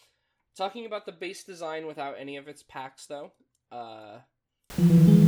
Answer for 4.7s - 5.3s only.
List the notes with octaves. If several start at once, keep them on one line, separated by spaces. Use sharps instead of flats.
E3 F3
E3
D#3
G#3